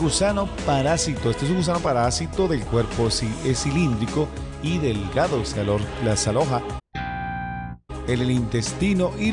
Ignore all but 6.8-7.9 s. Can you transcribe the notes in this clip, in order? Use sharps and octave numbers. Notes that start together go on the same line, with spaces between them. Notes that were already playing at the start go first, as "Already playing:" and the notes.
A#1 D#2 C3 G5